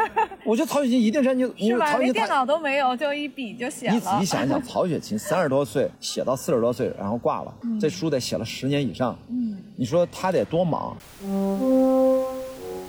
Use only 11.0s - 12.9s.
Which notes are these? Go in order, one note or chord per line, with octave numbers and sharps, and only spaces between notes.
G3
C4
F#2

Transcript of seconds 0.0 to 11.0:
我觉得曹雪芹一定是你， 是吧？连电脑都没有，就一笔就写了。你仔细想一想，曹雪芹三十多岁写到四十多岁，然后挂了，这书得写了十年以上。嗯，你说他得多忙？